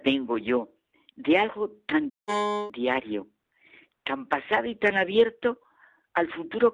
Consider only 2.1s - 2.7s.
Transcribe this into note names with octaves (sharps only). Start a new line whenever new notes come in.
G#3